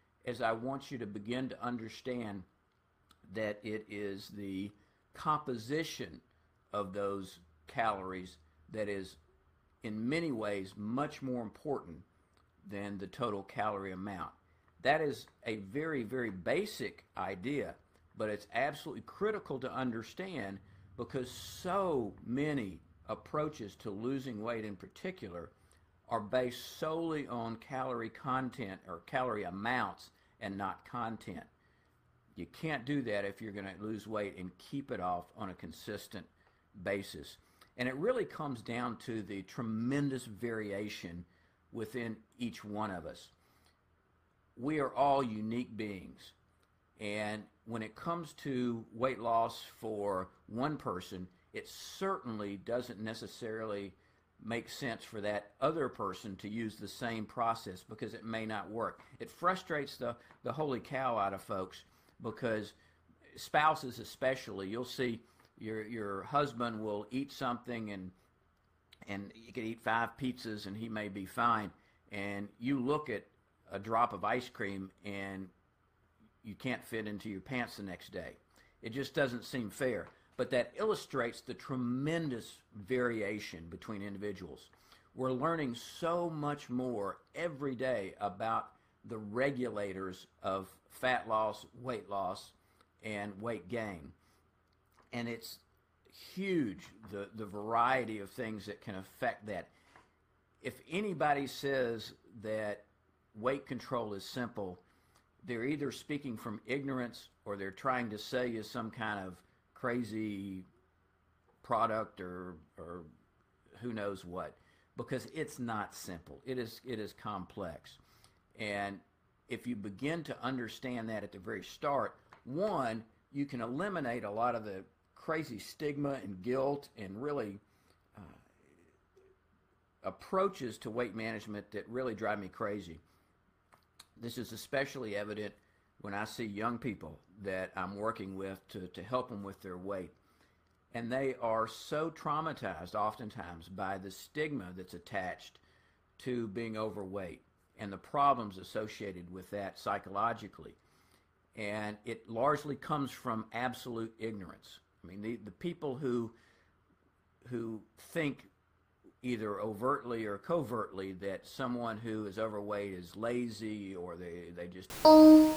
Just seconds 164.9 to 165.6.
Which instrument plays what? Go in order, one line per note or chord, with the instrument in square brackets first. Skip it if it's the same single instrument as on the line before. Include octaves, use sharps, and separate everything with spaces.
[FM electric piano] D#4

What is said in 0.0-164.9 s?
as I want you to begin to understand that it is the composition of those calories that is in many ways much more important than the total calorie amount. That is a very, very basic idea, but it's absolutely critical to understand because so many approaches to losing weight in particular are based solely on calorie content or calorie amounts and not content. You can't do that if you're going to lose weight and keep it off on a consistent basis. And it really comes down to the tremendous variation within each one of us. We are all unique beings. And when it comes to weight loss for one person, it certainly doesn't necessarily make sense for that other person to use the same process because it may not work. It frustrates the, the holy cow out of folks because spouses especially, you'll see your your husband will eat something and and you could eat five pizzas and he may be fine. And you look at a drop of ice cream and you can't fit into your pants the next day. It just doesn't seem fair but that illustrates the tremendous variation between individuals we're learning so much more every day about the regulators of fat loss weight loss and weight gain and it's huge the the variety of things that can affect that. If anybody says that weight control is simple, they're either speaking from ignorance or they're trying to sell you some kind of crazy product or or who knows what because it's not simple. It is it is complex. And if you begin to understand that at the very start, one, you can eliminate a lot of the crazy stigma and guilt and really uh, approaches to weight management that really drive me crazy. This is especially evident when I see young people that I'm working with to, to help them with their weight. And they are so traumatized oftentimes by the stigma that's attached to being overweight and the problems associated with that psychologically. And it largely comes from absolute ignorance. I mean, the, the people who who think either overtly or covertly that someone who is overweight is lazy or they, they just